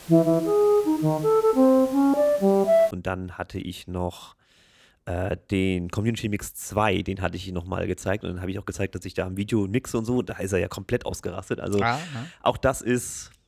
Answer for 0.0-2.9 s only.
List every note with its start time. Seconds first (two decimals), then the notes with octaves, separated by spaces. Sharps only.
0.09 E3
0.25 E3
0.45 G#4
0.85 D#4
1.01 D#3
1.23 A4
1.42 A4
1.55 C4
1.92 C#4
2.16 D5
2.40 G3
2.66 E5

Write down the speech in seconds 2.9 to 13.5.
Und dann hatte ich noch äh, den Community Mix 2, den hatte ich ihm nochmal gezeigt. Und dann habe ich auch gezeigt, dass ich da am Video mixe und so. Da ist er ja komplett ausgerastet. Also Ah, ne? auch das ist,